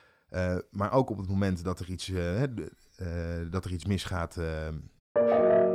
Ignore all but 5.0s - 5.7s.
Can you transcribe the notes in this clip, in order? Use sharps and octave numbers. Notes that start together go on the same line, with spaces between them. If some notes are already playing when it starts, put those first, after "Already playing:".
A#3 D5
D#5
F#3
E5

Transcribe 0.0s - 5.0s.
Uh, maar ook op het moment dat er iets, uh, dat er iets misgaat